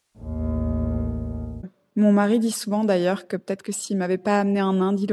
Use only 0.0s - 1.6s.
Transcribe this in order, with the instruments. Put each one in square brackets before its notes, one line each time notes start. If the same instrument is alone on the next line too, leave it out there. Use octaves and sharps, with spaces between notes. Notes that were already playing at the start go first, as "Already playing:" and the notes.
[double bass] A1 D#2